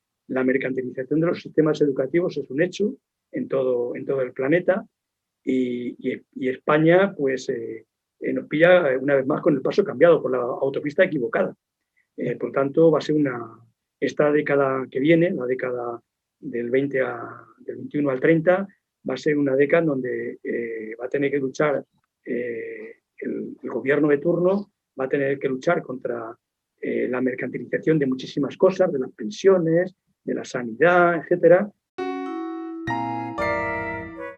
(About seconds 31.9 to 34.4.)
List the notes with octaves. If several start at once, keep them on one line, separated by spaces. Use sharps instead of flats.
C#4 F#4
E4
A#2 A#3 C4 F5 G#5 A#5 A#6
A1 F2 G#2 A#4 D5 E5 F5 C7
B4 C#5